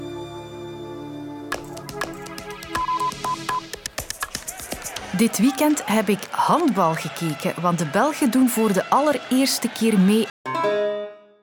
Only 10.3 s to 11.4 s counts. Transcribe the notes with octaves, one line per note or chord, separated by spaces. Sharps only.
C3
E4
G#3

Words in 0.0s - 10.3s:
Dit weekend heb ik handbal gekeken, want de Belgen doen voor de allereerste keer mee